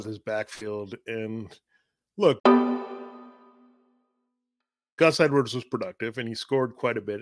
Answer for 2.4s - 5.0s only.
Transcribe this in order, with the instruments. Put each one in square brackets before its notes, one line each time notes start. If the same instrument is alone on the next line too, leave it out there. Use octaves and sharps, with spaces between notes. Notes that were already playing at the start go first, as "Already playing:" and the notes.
[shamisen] B3 G4 A4